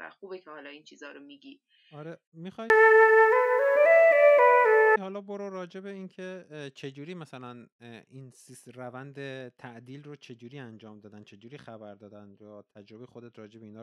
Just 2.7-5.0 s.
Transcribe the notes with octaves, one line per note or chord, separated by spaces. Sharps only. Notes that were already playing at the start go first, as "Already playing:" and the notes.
Already playing: A4
B4
C#5
D5
E5
D5
B4
A4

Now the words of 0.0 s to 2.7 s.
و خوبه که حالا این چیزها رو میگی. آره می‌خوای